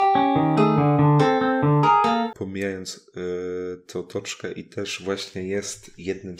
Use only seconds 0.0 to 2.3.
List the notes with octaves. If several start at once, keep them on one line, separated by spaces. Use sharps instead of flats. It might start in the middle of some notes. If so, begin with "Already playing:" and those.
Already playing: G4
C#4
D#3
A3 G#4
D3
D3
C4 A4
C4
D3
G#4 A#4
A#3 A4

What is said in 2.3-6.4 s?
pomijając yy, tą toczkę i też właśnie jest jednym